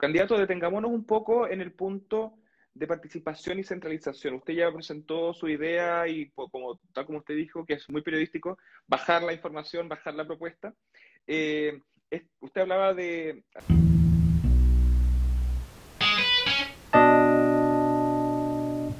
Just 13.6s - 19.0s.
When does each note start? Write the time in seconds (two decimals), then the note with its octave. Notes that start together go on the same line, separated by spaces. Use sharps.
13.70 D1 E2
14.44 B1
16.01 G#3
16.19 B4
16.47 C#4
16.93 B2 D4 D#5 A5